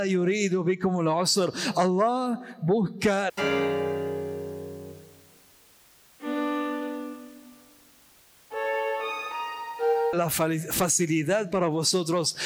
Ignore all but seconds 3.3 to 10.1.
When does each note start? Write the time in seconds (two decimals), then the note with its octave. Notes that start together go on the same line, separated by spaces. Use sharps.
3.37 F#2 D#3 G#4 D5 F5 B5
6.21 B3 D4
8.52 A4 C#5
9.03 D#6
9.33 A#5
9.79 A#4 G5